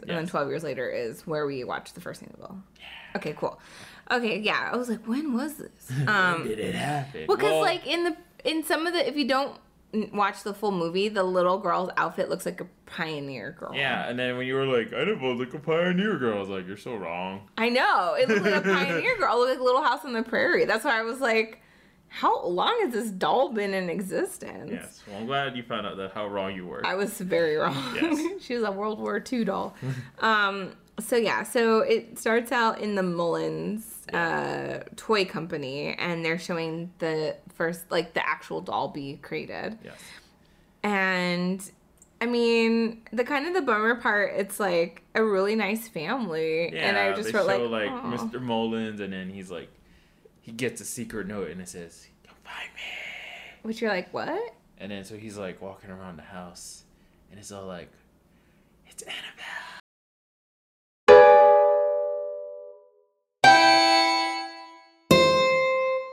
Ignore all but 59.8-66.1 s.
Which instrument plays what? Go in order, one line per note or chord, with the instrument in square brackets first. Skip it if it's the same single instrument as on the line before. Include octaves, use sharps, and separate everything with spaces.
[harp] G#4 B4 D5
[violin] E4 C#7 [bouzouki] G5
[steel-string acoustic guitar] C5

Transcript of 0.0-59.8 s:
And then 12 years later is where we watched the first Annabelle. Okay, cool. Okay, yeah. I was like, when was this? Um, Did it happen? Well, because Well- like in the in some of the if you don't watch the full movie, the little girl's outfit looks like a pioneer girl. Yeah, and then when you were like, I didn't look like a pioneer girl, I was like, you're so wrong. I know it looked like a pioneer girl. It looked like Little House on the Prairie. That's why I was like, how long has this doll been in existence? Yes. Well, I'm glad you found out that how wrong you were. I was very wrong. Yes. she was a World War II doll. um, so yeah, so it starts out in the Mullins uh, toy company, and they're showing the first, like the actual doll be created. Yes. And I mean, the kind of the bummer part, it's like a really nice family, Yeah, and I just they felt show like. Mr. Mullins, and then he's like, he gets a secret note, and it says, come find me. which you're like, what? and then so he's like walking around the house, and it's all like, it's Annabelle.